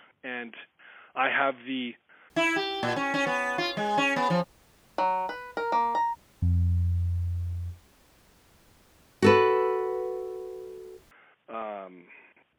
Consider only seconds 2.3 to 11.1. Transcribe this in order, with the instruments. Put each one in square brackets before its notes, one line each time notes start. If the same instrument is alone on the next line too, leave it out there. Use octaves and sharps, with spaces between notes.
[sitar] E4
G4
A#2
C#4
C#4
B3
F4
G#3
C#4
B3
F3
[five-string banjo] F#3
B4
A#4
A#3
A#5
[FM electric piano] F2
[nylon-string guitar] F#4 A4 B4